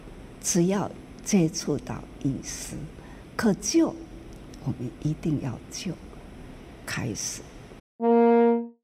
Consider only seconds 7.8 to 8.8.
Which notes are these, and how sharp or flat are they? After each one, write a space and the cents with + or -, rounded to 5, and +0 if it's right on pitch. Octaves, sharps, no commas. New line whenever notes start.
A#3 +5